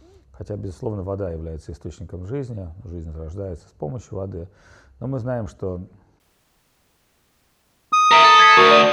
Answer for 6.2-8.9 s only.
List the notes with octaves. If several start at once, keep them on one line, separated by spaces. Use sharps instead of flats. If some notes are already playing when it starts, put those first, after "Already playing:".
D#6
A#4 E5 A#5 D7
A4
G#6 A6 B6
D2 F#4 A#4 C#6
D5